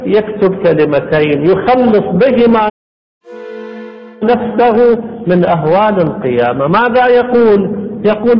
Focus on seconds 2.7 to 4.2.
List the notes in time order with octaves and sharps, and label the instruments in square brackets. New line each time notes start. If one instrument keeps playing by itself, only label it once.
[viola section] A3 F4 [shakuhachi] B4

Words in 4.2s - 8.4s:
نفسه من أهوال القيامة. ماذا يقول؟ يقول